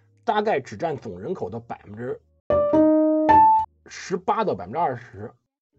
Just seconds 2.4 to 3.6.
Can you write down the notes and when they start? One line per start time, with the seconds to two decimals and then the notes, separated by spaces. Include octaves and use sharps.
2.50 D5
2.73 D#4
3.29 A5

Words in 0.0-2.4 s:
大概只占总人口的百分之